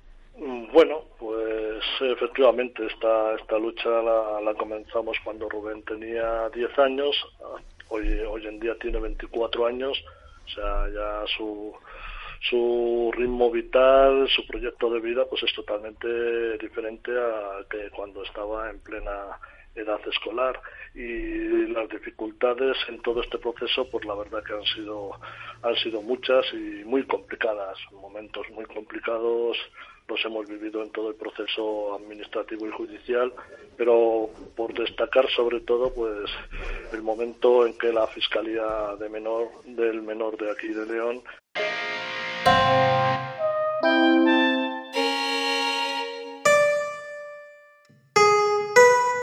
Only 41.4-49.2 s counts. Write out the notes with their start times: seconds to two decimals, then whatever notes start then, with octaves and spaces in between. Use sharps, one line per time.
41.56 F3 A#3 G#4 D#5 E5
42.46 G#2 C3 C4 C5 F5 F#5
43.40 D#5
43.83 C4 E4 G5
44.25 A5
44.94 C#4 A#4
46.46 D5
48.16 G#4
48.76 B4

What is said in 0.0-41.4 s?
Mm, Bueno, pues efectivamente esta, esta lucha la, la comenzamos cuando Rubén tenía 10 años, hoy, hoy en día tiene 24 años, o sea, ya su, su ritmo vital, su proyecto de vida, pues es totalmente diferente a que cuando estaba en plena edad escolar. Y las dificultades en todo este proceso pues la verdad que han sido han sido muchas y muy complicadas momentos muy complicados los hemos vivido en todo el proceso administrativo y judicial pero por destacar sobre todo pues el momento en que la fiscalía de menor del menor de aquí de León